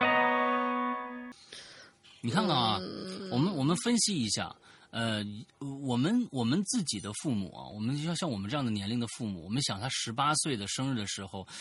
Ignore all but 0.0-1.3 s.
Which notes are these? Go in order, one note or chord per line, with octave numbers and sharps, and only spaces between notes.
B3 C#5 D#5 A#5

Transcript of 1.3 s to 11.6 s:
你看看啊，我们我们分析一下，呃，我们我们自己的父母啊，我们要像我们这样的年龄的父母，我们想他十八岁的生日的时候，